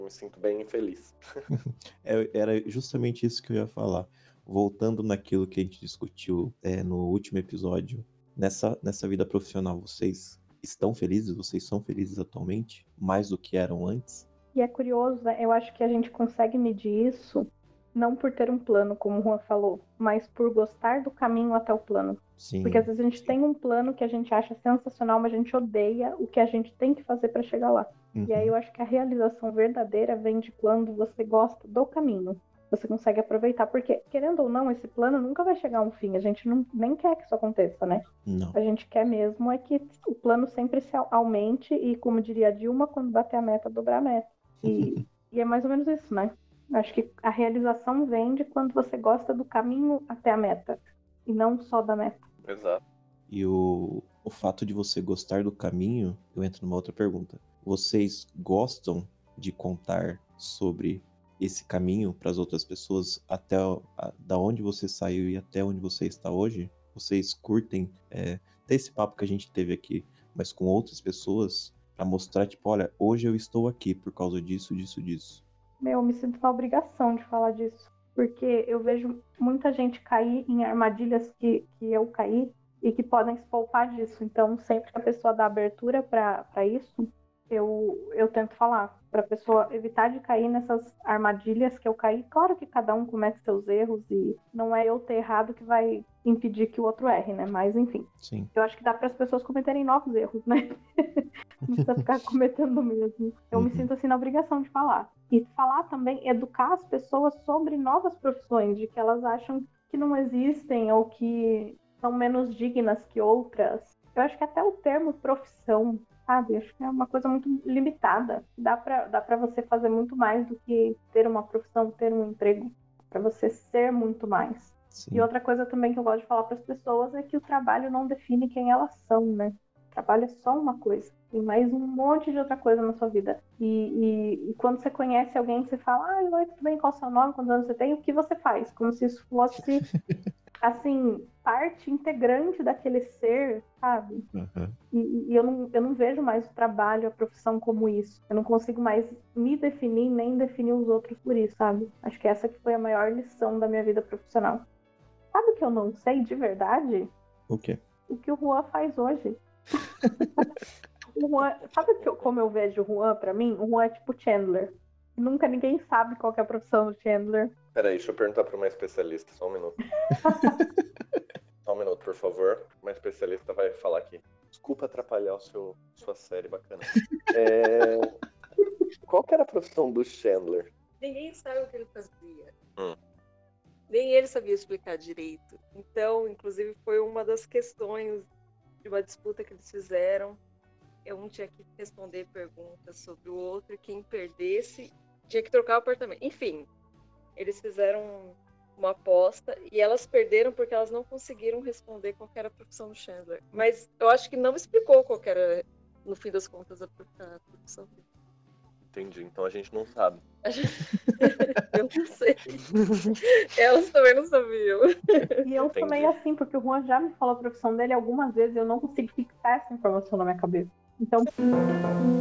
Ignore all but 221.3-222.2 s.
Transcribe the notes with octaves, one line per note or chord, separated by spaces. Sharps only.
B3
F3
F4
F3
B3